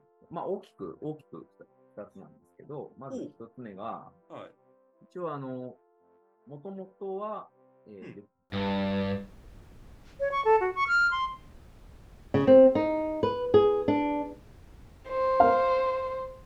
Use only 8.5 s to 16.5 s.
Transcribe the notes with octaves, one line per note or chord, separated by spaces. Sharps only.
G2
C#5
C#6
A4
F#4
C#6
F6
C6
C#3
C4
D#4
B4
G#4
D4
C5
F5